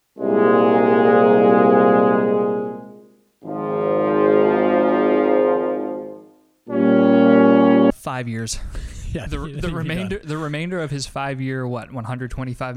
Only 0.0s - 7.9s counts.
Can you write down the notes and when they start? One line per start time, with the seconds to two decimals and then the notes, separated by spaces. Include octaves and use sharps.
0.18 C2 A#2 G#3
3.43 G#1 G#2 F3
6.68 A#2 G3 C#4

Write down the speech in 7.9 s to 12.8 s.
five years. Yeah, The, the remainder the remainder of his five year what one hundred twenty five